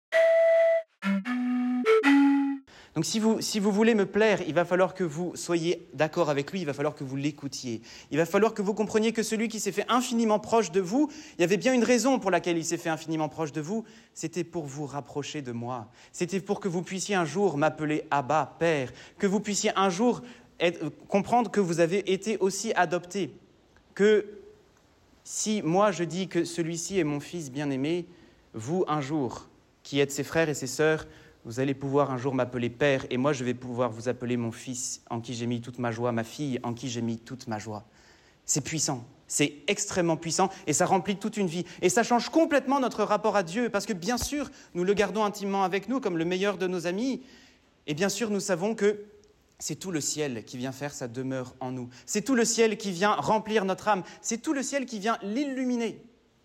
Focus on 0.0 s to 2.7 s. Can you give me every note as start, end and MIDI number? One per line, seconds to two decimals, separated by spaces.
0.13 0.77 76
1.03 1.18 55
1.25 1.84 59
1.85 1.98 69
2.04 2.52 61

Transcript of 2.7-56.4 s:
Donc si vous, si vous voulez me plaire, il va falloir que vous soyez d'accord avec lui, il va falloir que vous l'écoutiez. Il va falloir que vous compreniez que celui qui s'est fait infiniment proche de vous, il y avait bien une raison pour laquelle il s'est fait infiniment proche de vous, c'était pour vous rapprocher de moi. C'était pour que vous puissiez un jour m'appeler Abba, Père, que vous puissiez un jour comprendre que vous avez été aussi adopté, que si moi je dis que celui-ci est mon fils bien-aimé, vous un jour, qui êtes ses frères et ses sœurs, vous allez pouvoir un jour m'appeler Père, et moi je vais pouvoir vous appeler mon Fils, en qui j'ai mis toute ma joie, ma fille, en qui j'ai mis toute ma joie. C'est puissant, c'est extrêmement puissant, et ça remplit toute une vie. Et ça change complètement notre rapport à Dieu, parce que bien sûr, nous le gardons intimement avec nous comme le meilleur de nos amis, et bien sûr, nous savons que c'est tout le ciel qui vient faire sa demeure en nous. C'est tout le ciel qui vient remplir notre âme. C'est tout le ciel qui vient l'illuminer.